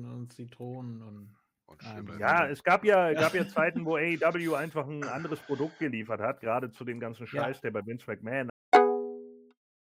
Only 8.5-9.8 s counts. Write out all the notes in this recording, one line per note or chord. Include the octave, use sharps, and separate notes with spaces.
B3 G#4 F#5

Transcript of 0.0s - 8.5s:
und Zitronen und. Und ja, es gab ja, gab ja Zeiten, wo AEW einfach ein anderes Produkt geliefert hat, gerade zu dem ganzen Scheiß, ja. der bei Vince McMahon